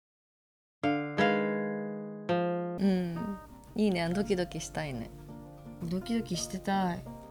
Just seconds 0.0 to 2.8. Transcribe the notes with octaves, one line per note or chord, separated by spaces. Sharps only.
D3 F5
D#3 G#3 B4 F5
F3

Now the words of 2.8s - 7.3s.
うん。いいね。ドキドキしたいね。ドキドキしてたい。